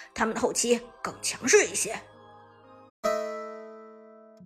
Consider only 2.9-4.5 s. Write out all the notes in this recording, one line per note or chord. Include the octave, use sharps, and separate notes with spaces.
A3 E4 D#5 E5